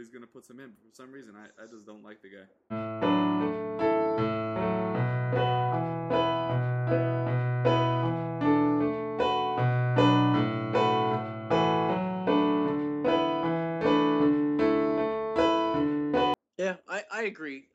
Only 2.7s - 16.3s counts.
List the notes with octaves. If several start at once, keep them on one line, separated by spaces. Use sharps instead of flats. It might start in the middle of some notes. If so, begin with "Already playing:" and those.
Already playing: A2
F#3 D4 B4
A3
E4 A4
A2
F#3 A3
B2
B3 F#4 B4
E3
B3 E4 B4
B2
B3 E4
B2
B3 E4 B4
E3
D4 A4
A3
F#4 B4
B2
F#3 D4 B4
A2
A3 F#4 B4
A2
E3 A3 F#4 B4
F#3
A3 D4 B4
D3
B3 E4 B4
E3
A3 D4 B4
D3
A3 E4
A3
E4 B4
D3
B3 F#4 B4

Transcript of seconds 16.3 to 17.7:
Yeah, I, I agree.